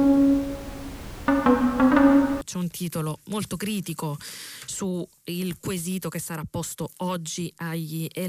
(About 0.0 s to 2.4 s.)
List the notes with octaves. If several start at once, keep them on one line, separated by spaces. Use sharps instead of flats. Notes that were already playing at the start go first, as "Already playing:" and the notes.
Already playing: C#4
C#4
B3
C4
D4
C#4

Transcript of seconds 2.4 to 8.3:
c'è un titolo molto critico sul quesito che sarà posto oggi agli,